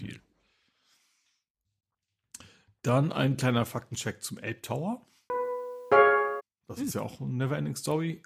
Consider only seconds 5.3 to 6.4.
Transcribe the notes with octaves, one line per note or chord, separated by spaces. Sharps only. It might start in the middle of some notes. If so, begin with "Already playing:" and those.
Already playing: B4
G#4 C#5 F5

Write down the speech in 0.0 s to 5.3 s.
Deal. Dann ein kleiner Faktencheck zum Elb Tower.